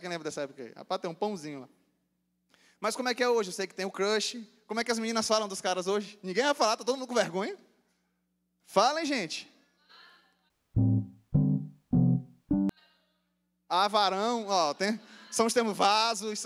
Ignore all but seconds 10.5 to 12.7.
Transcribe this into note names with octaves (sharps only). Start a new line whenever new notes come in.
A2 G3 C4
D3 G3 C4
C3 F3 B3
G3 D4